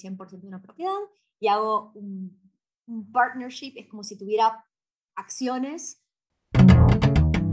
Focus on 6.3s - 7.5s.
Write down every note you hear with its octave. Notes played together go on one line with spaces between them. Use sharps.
C3 F#3
D#1 F2
F3 A3
C#3 A3
D#2
G2 E3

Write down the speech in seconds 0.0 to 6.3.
100% de una propiedad y hago un, partnership, es como si tuviera acciones